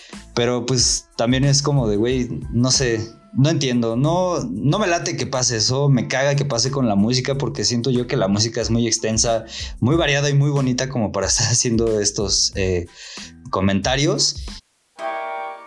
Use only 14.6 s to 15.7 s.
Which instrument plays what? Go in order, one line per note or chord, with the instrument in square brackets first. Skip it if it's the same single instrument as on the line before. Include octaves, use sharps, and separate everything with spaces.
[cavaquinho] E4 G4 D#5 [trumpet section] A#4 D5 G5 [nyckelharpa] C#6 D6